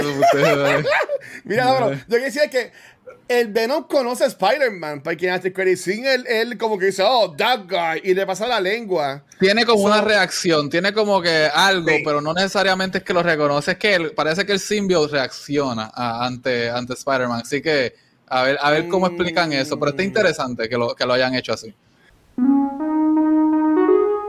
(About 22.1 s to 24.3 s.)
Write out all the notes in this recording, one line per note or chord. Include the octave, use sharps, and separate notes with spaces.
B3
C#4
D#4
D#4
D#4
D#4
F#4
G#4